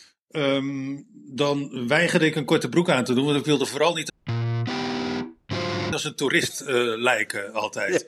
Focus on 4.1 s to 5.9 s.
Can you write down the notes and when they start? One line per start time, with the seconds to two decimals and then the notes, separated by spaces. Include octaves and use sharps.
4.28 A#2
4.67 B3 E4 G4 G5
5.51 G#2 D3 F#3 E4 F4 C5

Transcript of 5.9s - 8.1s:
als een toerist uh, lijken altijd.